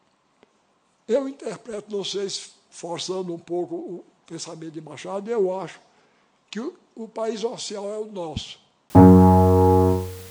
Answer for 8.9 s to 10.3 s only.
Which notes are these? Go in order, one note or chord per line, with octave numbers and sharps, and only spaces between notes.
F#2